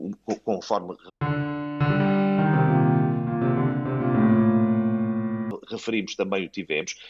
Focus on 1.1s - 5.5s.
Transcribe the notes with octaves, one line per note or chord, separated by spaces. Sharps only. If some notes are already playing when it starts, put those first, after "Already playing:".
D3
D3
G3
G3
D#3
C3
A#2
A#2
C3
D3
C3
A#2
A2
A#2